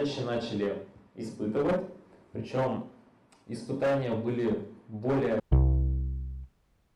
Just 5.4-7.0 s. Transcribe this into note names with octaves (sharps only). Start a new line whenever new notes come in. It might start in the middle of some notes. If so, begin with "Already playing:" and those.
C2